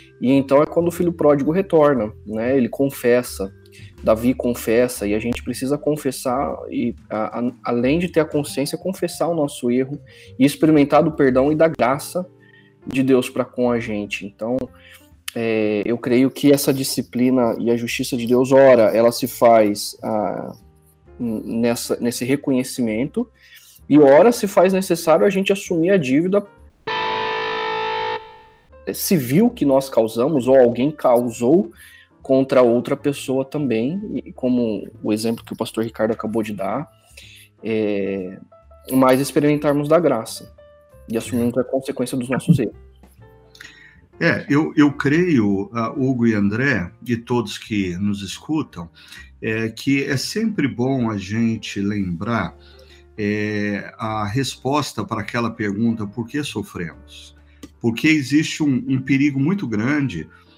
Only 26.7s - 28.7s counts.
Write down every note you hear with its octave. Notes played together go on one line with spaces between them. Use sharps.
A4 B4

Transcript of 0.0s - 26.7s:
E então é quando o filho pródigo retorna, né? Ele confessa, Davi confessa, e a gente precisa confessar, e a, a, além de ter a consciência, confessar o nosso erro e experimentar do perdão e da graça de Deus para com a gente. Então, é, eu creio que essa disciplina e a justiça de Deus, ora, ela se faz ah, nessa, nesse reconhecimento, e ora se faz necessário a gente assumir a dívida